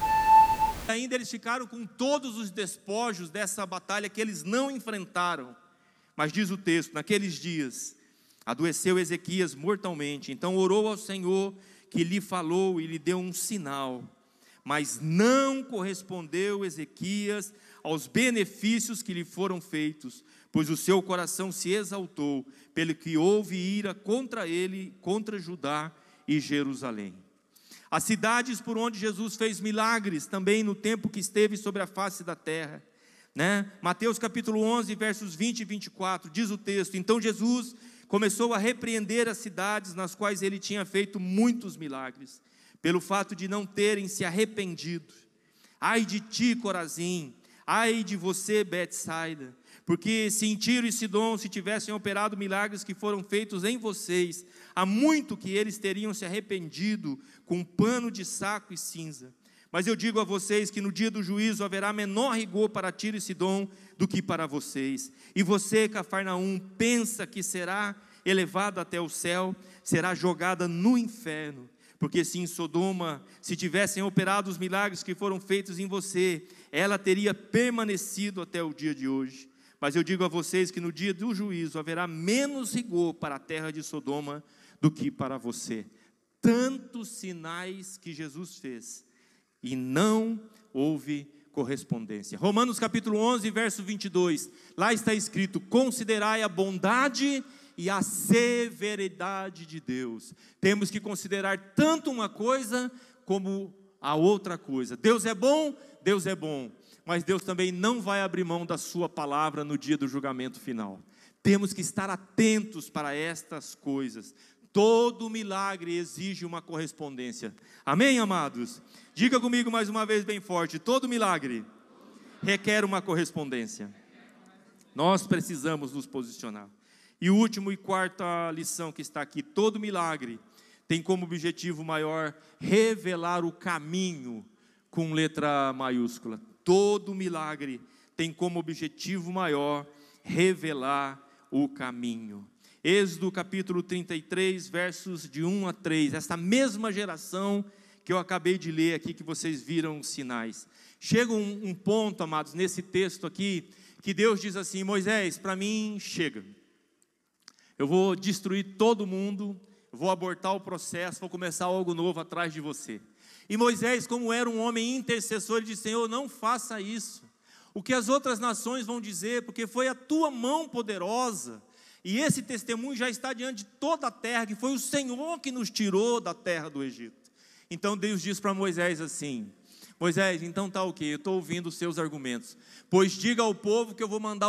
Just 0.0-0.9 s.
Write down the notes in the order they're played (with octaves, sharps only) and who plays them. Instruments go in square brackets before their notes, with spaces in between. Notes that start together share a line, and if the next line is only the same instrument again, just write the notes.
[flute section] A5